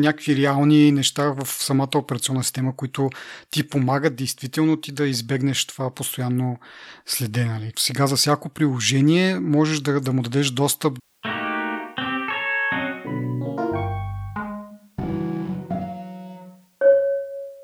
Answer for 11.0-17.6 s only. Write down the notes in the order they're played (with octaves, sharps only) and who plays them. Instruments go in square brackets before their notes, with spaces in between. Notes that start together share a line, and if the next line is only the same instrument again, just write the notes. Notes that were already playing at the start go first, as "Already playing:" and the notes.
[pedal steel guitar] A3 A#3 D#4 F#4 G4
C4 G4
A4 C#5 A#5
F#3 C4 C#4 F#4 D#5
[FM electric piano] B2 D3 F#3 B5
A#3 C#4
A#3 E4 F4 A#4
G1 G5 C#6
[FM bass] G#3
[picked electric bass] C#3 G3 D4 [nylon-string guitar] E3 F#4
[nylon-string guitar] F#3
[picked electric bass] F#3 [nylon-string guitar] F5
[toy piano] C#5